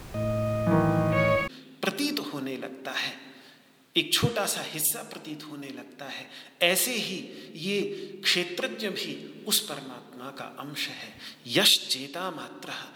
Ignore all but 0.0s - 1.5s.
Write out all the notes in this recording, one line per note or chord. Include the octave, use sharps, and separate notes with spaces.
A2 D#5
D#3 E3
C#5